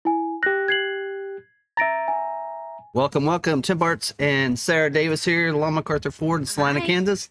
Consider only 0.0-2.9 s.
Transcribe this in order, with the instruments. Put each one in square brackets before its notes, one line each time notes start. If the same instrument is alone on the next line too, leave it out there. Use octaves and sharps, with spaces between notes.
[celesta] E4 G#5
[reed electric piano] G4 F#6 [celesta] A#6
[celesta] G#6 C7 F#7
[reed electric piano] E5 A#5 [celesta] A6 A#6 D7
[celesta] G#5